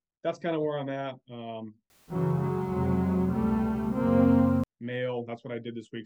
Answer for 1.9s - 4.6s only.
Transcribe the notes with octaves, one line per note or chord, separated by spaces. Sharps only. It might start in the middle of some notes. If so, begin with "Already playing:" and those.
F#2 C#3 E3 F#3
F#3 G#3
F2 C3
C#2 B2 G3 A3
F#2 C#3 A#3 C4